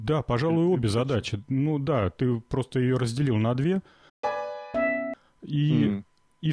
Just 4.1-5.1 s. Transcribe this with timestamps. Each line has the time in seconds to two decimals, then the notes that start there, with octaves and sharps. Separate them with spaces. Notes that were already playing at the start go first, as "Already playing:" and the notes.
4.23 B4 D5 G#5
4.74 B3 C#4 E5